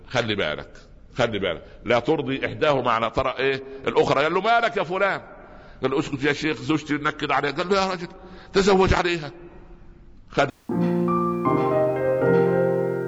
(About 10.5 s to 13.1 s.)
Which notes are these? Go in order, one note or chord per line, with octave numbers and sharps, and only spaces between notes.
A#2 F3
D6
C3 D#3 C6
D#5
C5
C3 F3 A#4
C5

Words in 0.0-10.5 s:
خلي بالك خلي بالك. لا ترضي إحداهما على طرق إيه؟ الأخرى. قال له مالك يا فلان؟ قال له اسكت يا شيخ زوجتي نكد عليها. قال له يا رجل تزوج عليها. خد